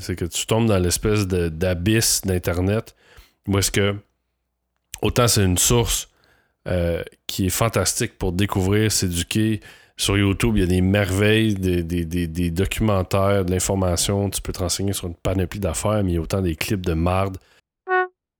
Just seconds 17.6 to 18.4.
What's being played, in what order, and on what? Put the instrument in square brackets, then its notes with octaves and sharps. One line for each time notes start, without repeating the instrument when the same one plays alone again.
[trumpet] F#4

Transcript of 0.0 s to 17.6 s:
C'est que tu tombes dans l'espèce de- d'abysse d'Internet où est-ce que, autant c'est une source euh, qui est fantastique pour découvrir, s'éduquer. Sur YouTube, il y a des merveilles, des, des- des- des documentaires, de l'information. Tu peux te renseigner sur une panoplie d'affaires, mais il y a autant des clips de marde,